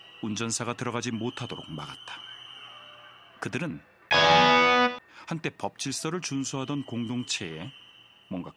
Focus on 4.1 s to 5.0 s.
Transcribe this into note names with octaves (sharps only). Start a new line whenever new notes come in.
B3 G#5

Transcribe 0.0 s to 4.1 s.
운전사가 들어가지 못하도록 막았다. 그들은